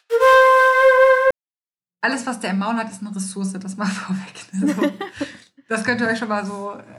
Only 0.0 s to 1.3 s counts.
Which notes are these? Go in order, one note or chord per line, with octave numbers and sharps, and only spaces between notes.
A#4
C5